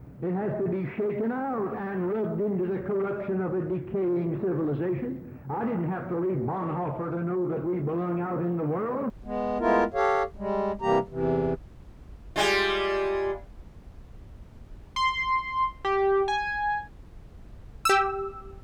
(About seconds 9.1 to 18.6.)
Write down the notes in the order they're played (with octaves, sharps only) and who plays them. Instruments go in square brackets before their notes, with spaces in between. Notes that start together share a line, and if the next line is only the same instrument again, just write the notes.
[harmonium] G#3 B3
G#3 A3 B3 E4 F4 A#4
G4 A4 C#5 F5
G3 G#3
C3 E3 G3 A#3 G4 A#5
E2 C3 E3
[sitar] G3 G#3 F4
[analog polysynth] C6
G4
G#5
[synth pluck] G4 E6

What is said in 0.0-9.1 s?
It has to be shaken out and rubbed into the corruption of a decaying civilization. I didn't have to read Bonhoeffer to know that we belong out in the world,